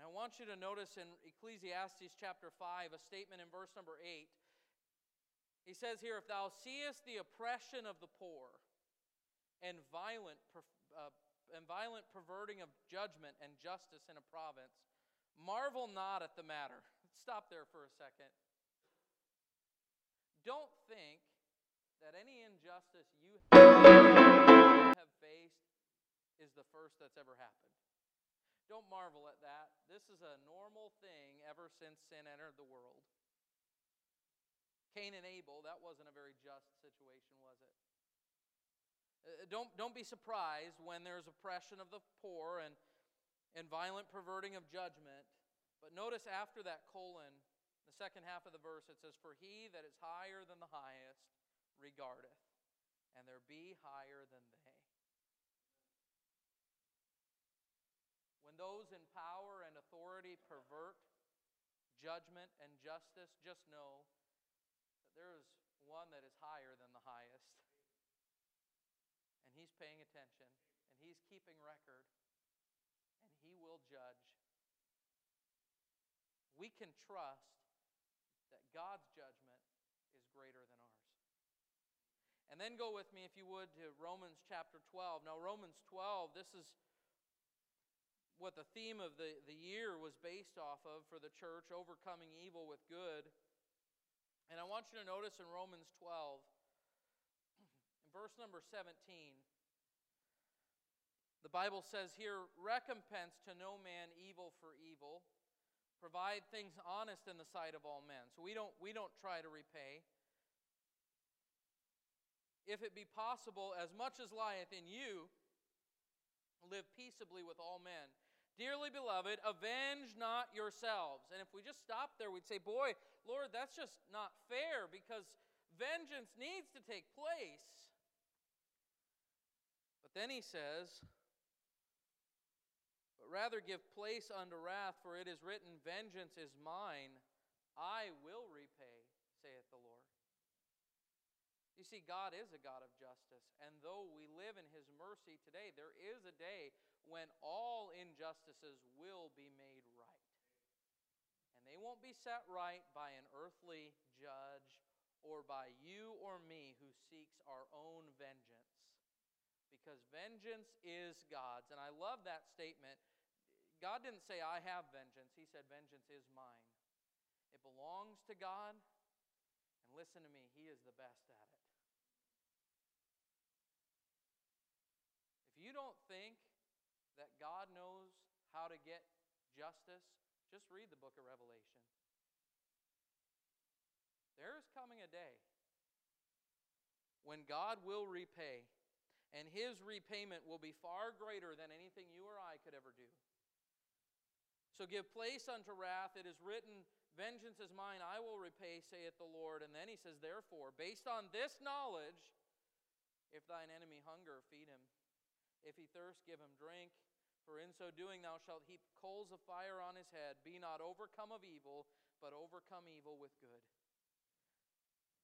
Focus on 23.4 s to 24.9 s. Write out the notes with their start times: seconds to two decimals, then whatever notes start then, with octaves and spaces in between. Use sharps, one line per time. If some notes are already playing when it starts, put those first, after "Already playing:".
23.52 F#3 B3 E4 A4 C#5
23.84 F#3 B3 E4 A4 C#5
24.16 C4 E4 A4 C5
24.48 C4 E4 A4 C5